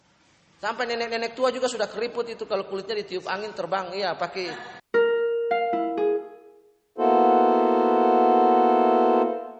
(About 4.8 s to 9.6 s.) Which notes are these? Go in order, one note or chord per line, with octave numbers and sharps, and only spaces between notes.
A#4
F5
E4
G#4
A#3 B3 E4 F#4 A4 C5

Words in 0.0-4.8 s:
Sampai nenek-nenek tua juga sudah keriput itu kalau kulitnya ditiup angin terbang. Iya, pakai